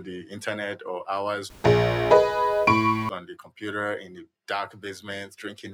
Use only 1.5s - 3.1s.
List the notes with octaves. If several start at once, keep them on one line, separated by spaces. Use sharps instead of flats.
A#1 G#4
G#4 B4 D#5
A2 B5 C#6 D7